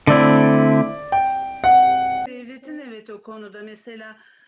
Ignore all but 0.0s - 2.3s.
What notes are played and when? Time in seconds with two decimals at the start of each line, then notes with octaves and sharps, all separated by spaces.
0.07 D3 A3 C4 E4 D5
1.12 G5
1.64 F#5